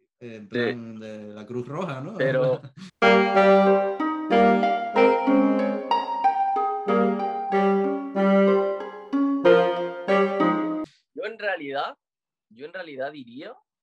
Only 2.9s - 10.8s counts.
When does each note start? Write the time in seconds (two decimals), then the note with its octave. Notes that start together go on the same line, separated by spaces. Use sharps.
3.03 G3 A#3 G4
3.34 G3 F5
3.66 C5
4.00 D#4
4.30 G3 A#3 F4
4.63 F5
4.95 G#3 C4 A#4
5.27 G#3 C4 C#4
5.59 C#5
5.91 A#5
6.24 G5
6.56 G#4
6.87 G3 A#3 G#4
7.19 G5
7.52 G3 C#5
7.84 C#4
8.16 G3 F4
8.47 C5
8.80 G#4
9.13 C#4
9.44 F3 A#4
9.76 F5
10.08 G3 C#5
10.40 F3 G#3 D#4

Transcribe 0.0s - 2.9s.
en plan de la Cruz Roja, ¿no? Pero